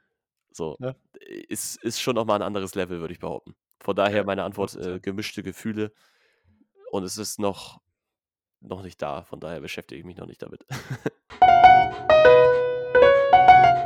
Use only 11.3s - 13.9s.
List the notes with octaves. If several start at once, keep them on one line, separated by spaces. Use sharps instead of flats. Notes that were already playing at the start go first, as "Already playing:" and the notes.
F#5
F5
F#5
D#5
B4
B4
C#5
F#5
F#5
F5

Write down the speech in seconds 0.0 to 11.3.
So, Ja. ist, ist schon nochmal ein anderes Level, würde ich behaupten. Von daher meine Antwort, 100%. äh, gemischte Gefühle. Und es ist noch, noch nicht da, von daher beschäftige ich mich noch nicht damit.